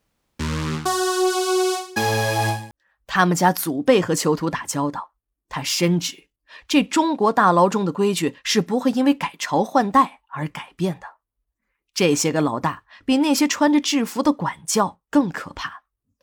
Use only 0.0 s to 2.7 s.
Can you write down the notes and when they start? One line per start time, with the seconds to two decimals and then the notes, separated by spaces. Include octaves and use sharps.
0.39 D#2
0.85 F#4
1.96 A2 G#5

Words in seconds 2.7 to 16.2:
他们家祖辈和囚徒打交道，他深知。这中国大牢中的规矩是不会因为改朝换代而改变的。这些个老大比那些穿着制服的管教更可怕。